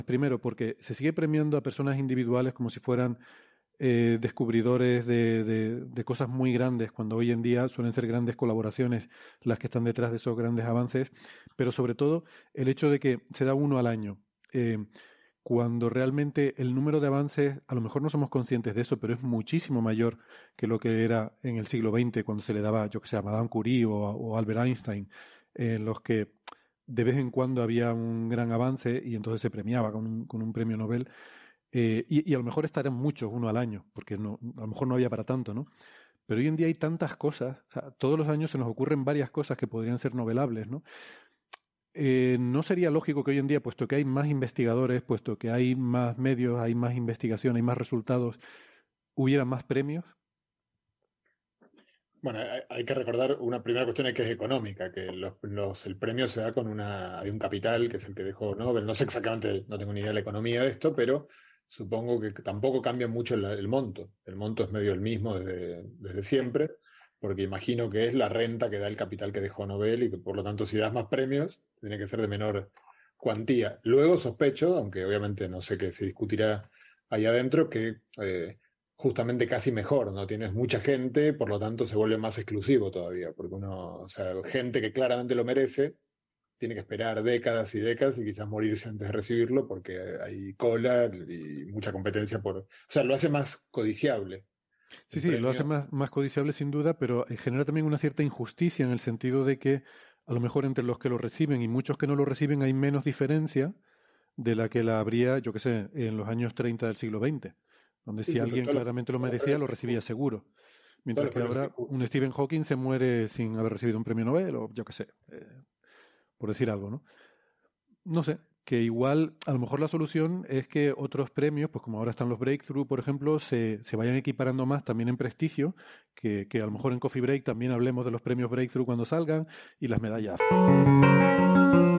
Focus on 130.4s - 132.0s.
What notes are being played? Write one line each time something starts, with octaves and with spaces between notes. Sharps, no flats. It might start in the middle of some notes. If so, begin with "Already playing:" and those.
Already playing: A4 B4
F#3
C#3
C#3
F#3 A#4 C5
C#4
F#3
C#4
F3